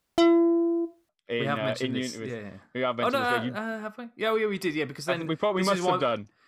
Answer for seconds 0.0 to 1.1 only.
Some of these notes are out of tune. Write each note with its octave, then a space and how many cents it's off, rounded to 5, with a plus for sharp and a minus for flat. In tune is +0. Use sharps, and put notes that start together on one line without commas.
E4 +40